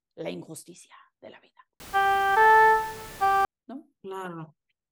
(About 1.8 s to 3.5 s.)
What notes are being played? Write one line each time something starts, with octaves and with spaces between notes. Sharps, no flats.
G4
A4
G4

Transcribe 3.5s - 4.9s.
¿no? Claro.